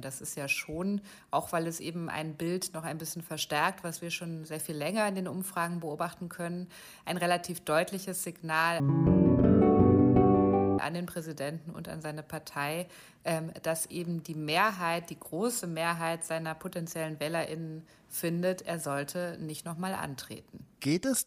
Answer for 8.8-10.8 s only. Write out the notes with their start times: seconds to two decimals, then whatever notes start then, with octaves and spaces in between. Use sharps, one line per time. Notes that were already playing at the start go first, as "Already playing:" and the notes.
Already playing: C#3
8.89 E3
9.07 F#2 D4
9.25 B2
9.39 F#2
9.44 G2 A3
9.62 F#4
9.79 G2 B2
9.99 B2
10.16 G2 F#4
10.34 D4
10.53 G4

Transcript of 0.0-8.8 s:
das ist ja schon, auch weil es eben ein Bild noch ein bisschen verstärkt, was wir schon sehr viel länger in den Umfragen beobachten können, ein relativ deutliches Signal